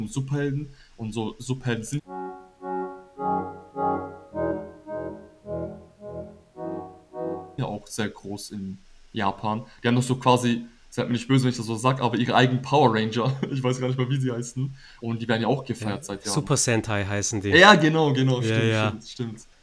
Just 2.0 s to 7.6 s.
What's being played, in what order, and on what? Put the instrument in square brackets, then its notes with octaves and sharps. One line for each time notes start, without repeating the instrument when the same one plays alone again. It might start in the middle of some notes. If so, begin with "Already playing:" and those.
[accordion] F#3 C#4 F#4
F#3 C#4 F#4
F#2 D#3 F#3 C#4 G#4
F#2 D#3 F#3 C#4 G#4
E2 B2 G#3 D#4
E2 B2 G#3 D#4
E2 B2 G#3
E2 B2 G#3
F#2 E3 B3 D#4 F#4
F#2 E3 B3 D#4 F#4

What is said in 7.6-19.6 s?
ja auch sehr groß in Japan. Die haben doch so quasi, seid mir nicht böse, wenn ich das so sage, aber ihre eigenen Power Ranger. Ich weiß gar nicht mal, wie sie heißen. Und die werden ja auch gefeiert seit Jahren. Super Sentai heißen die. Ja, genau, genau, Ja, stimmt, ja. stimmt, stimmt.